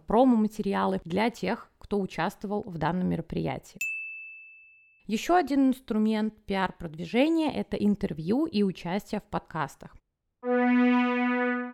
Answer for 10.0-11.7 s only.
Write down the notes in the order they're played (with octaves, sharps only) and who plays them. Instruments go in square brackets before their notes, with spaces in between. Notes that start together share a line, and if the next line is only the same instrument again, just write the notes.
[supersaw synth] B3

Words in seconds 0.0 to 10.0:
промо-материалы для тех, кто участвовал в данном мероприятии. Еще один инструмент пиар-продвижения– это интервью и участие в подкастах.